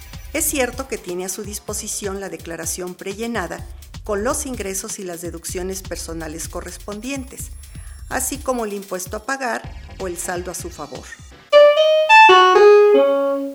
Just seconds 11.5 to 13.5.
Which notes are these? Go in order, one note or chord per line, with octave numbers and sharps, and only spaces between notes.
D5
D#5
A5
F#4
G#4
C#4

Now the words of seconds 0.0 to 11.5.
Es cierto que tiene a su disposición la declaración prellenada con los ingresos y las deducciones personales correspondientes, así como el impuesto a pagar o el saldo a su favor.